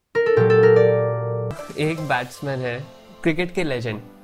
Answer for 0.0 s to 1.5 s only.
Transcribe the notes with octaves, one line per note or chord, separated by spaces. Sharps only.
A#4
A4
A#2 F#3 G4
A4
A#4
D5